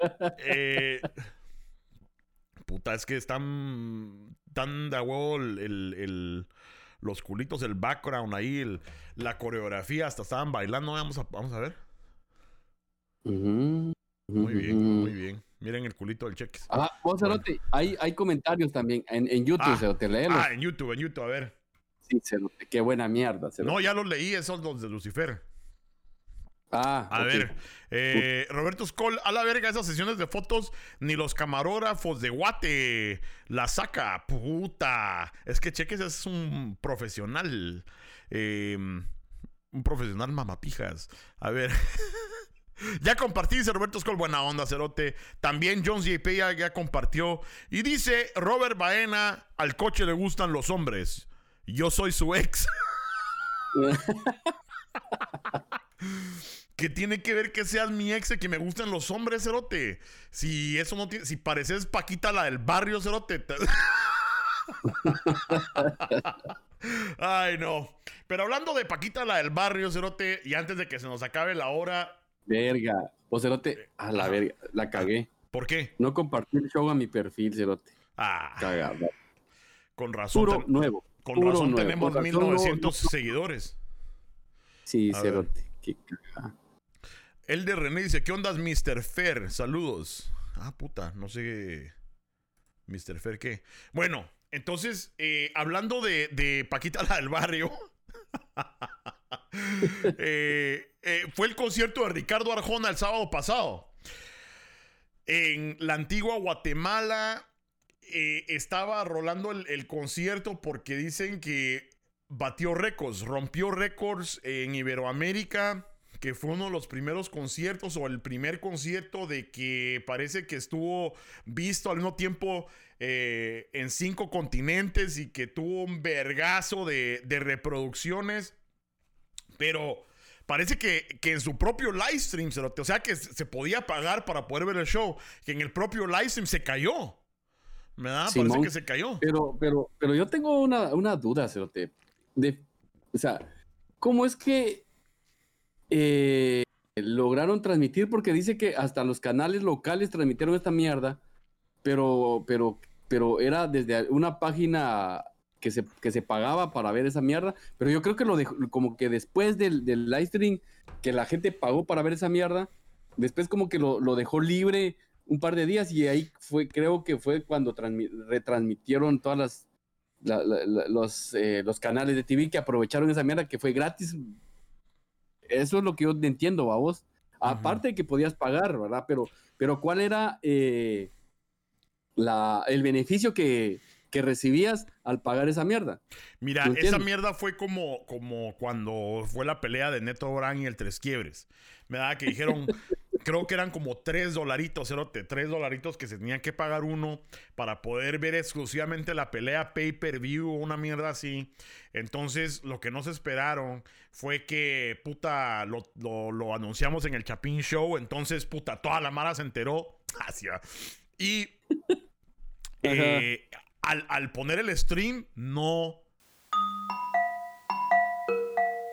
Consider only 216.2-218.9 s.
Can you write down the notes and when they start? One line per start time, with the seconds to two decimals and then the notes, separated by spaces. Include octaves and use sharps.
216.53 D#6
216.90 B5
217.14 F5
217.70 B5
217.91 F5
218.28 A#4
218.57 F5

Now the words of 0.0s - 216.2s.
Eh, puta, es que están tan de huevo el, el- el- los culitos, el background ahí, el- la coreografía, hasta estaban bailando. Vamos a, vamos a ver. Muy bien, muy bien. Miren el culito del cheques. Ah, vos, Cerote, hay, hay comentarios también en, en YouTube, Ah, Cerote, léelos. Ah, en YouTube, en YouTube, a ver. Sí, Cerote, qué buena mierda, Cerote. No, ya los leí, esos los de Lucifer. Ah, A ver, eh, Roberto Skoll, a la verga, esas sesiones de fotos, ni los camarógrafos de Guate la saca, puta. Es que Cheques es un profesional, eh, un profesional mamapijas. A ver. Ya compartí, dice Roberto Skoll, buena onda, cerote. También Jones JP ya, ya compartió. Y dice Robert Baena, al coche le gustan los hombres. Yo soy su ex. ¿Qué tiene que ver que seas mi ex y que me gusten los hombres, cerote? Si eso no tiene. Si pareces Paquita la del barrio, cerote. te- Ay, no. Pero hablando de Paquita la del barrio, cerote, y antes de que se nos acabe la hora, Verga. Vos, Cerote, a la verga, la cagué. ¿por qué? No compartí el show a mi perfil, Cerote. Ah, Cagada. con razón. Puro nuevo. Con puro razón nuevo. tenemos Con razón, 1900 no- no- seguidores. Sí, Cerote. Qué cagada. El de René dice, ¿qué onda, Mr. Fer? Saludos. Ah, puta, no sé. Mr. Fer, ¿qué? Bueno, entonces, eh, hablando de, de Paquita la del barrio. eh, eh, fue el concierto de Ricardo Arjona el sábado pasado. En la antigua Guatemala eh, estaba rolando el, concierto porque dicen que batió récords, rompió récords en Iberoamérica, que fue uno de los primeros conciertos o el primer concierto de que parece que estuvo visto al mismo tiempo eh, en cinco continentes y que tuvo un vergazo de, reproducciones. Pero parece que, que en su propio live stream, o sea que se podía pagar para poder ver el show, que en el propio live stream se cayó. ¿Verdad? Parece Simón, que se cayó. Pero, pero, pero yo tengo una, una duda, Cerote. De, o sea, ¿cómo es que eh, lograron transmitir? Porque dice que hasta los canales locales transmitieron esta mierda, pero, pero, pero era desde una página que se, que se pagaba para ver esa mierda. Pero yo creo que lo dejó, como que después del, del live stream que la gente pagó para ver esa mierda, después como que lo, lo dejó libre un par de días y ahí fue, creo que fue cuando transmi- retransmitieron todas las la- la- la- los, eh, los canales de TV que aprovecharon esa mierda que fue gratis. Eso es lo que yo entiendo, vos. Aparte de que podías pagar, ¿verdad? Pero, pero ¿cuál era eh, la, el beneficio que, que recibías al pagar esa mierda? Mira, ¿Lo esa mierda fue como, como cuando fue la pelea de Neto Brand y el Tres Quiebres. Me da que dijeron, creo que eran como tres dolaritos, cerote, tres dolaritos que se tenían que pagar uno para poder ver exclusivamente la pelea pay-per-view o una mierda así. Entonces, lo que no se esperaron fue que, puta, lo, lo- lo anunciamos en el Chapín Show. Entonces, puta, toda la mara se enteró. Hacia. Y eh, al, al poner el stream, no